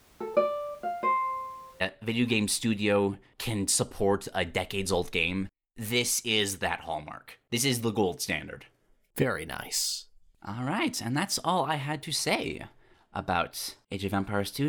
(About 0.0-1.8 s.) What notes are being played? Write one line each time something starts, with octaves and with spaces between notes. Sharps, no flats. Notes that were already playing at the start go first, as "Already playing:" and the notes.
A4
D5
F5
C5